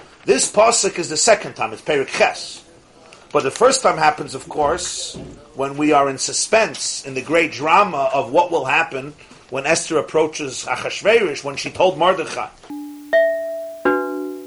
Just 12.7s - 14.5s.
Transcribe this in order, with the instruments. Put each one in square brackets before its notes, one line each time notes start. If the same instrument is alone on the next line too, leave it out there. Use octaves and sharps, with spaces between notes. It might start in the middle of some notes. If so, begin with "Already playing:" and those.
Already playing: [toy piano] D4
E5
D4 F#4 B4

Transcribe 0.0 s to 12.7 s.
This pasuk is the second time; it's Perik Ches. But the first time happens, of course, when we are in suspense in the great drama of what will happen when Esther approaches Achashverosh, when she told Mordechai